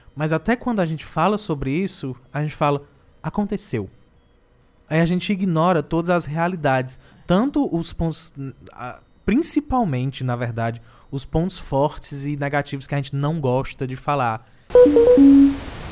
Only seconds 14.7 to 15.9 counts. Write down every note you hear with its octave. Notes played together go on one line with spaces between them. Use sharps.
B4
D4
A#4
B4
C#4